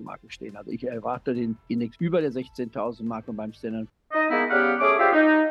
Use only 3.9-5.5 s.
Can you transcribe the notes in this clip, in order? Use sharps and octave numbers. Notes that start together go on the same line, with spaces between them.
D#4 D#5
G#3 A#3 B3 D#4 E4
C#3 G3 B3 G4 F5 F#5
A3 C#4 G#4 D6
F4 G4 G#4 C5 D5 E5
D#4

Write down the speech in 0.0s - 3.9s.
Marke stehen. Also ich erwarte den Index über der 16.000 Marke und beim Standard